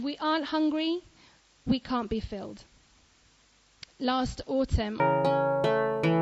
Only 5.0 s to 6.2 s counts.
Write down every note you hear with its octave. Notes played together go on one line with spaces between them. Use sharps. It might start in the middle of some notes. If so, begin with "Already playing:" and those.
Already playing: C#3 E3 A#4
C#4
A3
E3